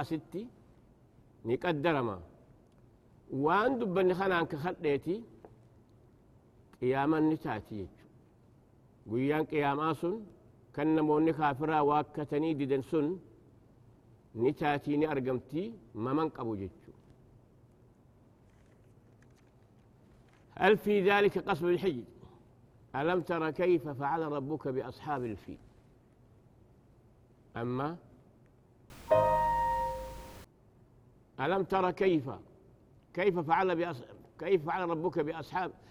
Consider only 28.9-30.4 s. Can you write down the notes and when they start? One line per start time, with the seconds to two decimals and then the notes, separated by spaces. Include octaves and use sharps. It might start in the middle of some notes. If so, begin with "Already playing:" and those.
29.11 G#1 D4 C5 D#5 A#5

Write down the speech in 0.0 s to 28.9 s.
ستي نقدر ما. وان دبني خنا أنك خليتي قياما نتاتي قيان قياما سن كان نموني كافرا واكتني ديدن سن نتاتي نأرقمتي ممن قبو جيجو الفي ذلك قصب الحج ألم ترى كيف فعل ربك بأصحاب الفيل أما